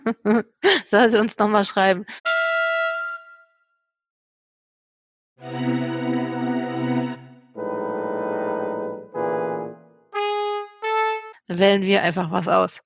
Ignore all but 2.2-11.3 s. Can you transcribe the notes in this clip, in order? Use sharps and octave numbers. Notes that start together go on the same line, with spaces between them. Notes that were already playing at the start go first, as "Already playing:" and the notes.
E5 F6
C3 B3 E4 F#5 A#5
A#1 A2 G3 G#3 D#4 B4
A1 A#2 D3 E3 G#4 B4
G#4
A4